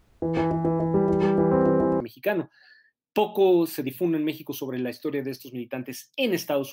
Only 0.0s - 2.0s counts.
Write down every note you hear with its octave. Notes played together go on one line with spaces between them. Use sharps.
E3
E3
E3
E3
E3
G3
E3
G3
E3
C4
E3
E3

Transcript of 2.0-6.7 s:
Mexicano. Poco se difunde en México sobre la historia de estos militantes en Estados